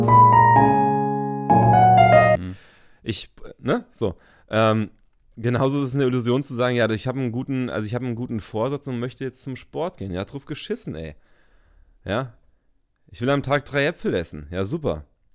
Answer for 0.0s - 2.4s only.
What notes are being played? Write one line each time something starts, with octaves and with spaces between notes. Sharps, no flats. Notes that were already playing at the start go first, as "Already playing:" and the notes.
Already playing: A#2 G#3
B5
A#5
C#3 G#3 G#5
A#2 F#3 G#5
G#5
F#5
F5
D#5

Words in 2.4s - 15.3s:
Mhm. Ich, ne, so. Ähm, genauso ist es eine Illusion zu sagen, ja, ich habe einen guten, also ich habe einen guten Vorsatz und möchte jetzt zum Sport gehen. Ja, drauf geschissen, ey. Ja. Ich will am Tag drei Äpfel essen. Ja, super.